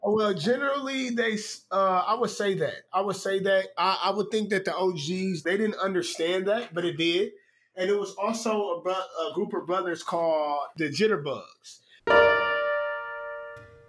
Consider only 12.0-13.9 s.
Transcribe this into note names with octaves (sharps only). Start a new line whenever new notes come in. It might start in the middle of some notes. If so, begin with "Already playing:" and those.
A#4 D5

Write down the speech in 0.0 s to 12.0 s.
Well generally they uh i would say that. I would say that. I, I, would think that the og's they didn't understand that but it did. And it was also a, a group of brothers called the jitterbugs.